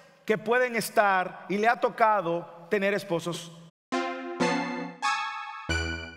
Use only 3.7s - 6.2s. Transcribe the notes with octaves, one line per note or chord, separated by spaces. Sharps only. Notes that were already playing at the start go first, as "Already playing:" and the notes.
C4 F4
F3 B3 C#4 A5 C7
G#5 A5 C#6 D#6 E6 G#6
E2 F#6 D7